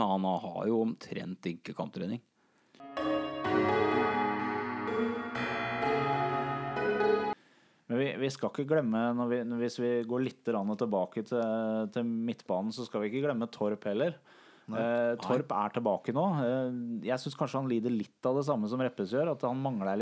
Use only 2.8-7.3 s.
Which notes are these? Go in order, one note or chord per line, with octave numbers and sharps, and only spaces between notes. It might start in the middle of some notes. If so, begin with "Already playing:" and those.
Already playing: C#3
D#4 C#5
G#2 F#4
G#4
B2 G#4
B2
A#3
B1
C#3 G#4
F#4
C#3
G#3 B4
G#4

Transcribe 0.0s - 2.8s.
Men han har jo omtrent ikke kamptrening.